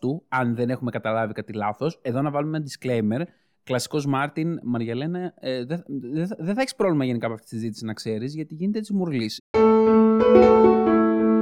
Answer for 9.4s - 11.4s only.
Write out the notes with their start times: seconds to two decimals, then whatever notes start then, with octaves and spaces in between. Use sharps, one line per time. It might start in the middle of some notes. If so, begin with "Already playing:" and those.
9.54 A3 A4
9.87 A3
10.19 A3 B4
10.35 F#4
10.42 A4
10.53 A3
10.64 F#4
10.86 A3 E4
11.19 A3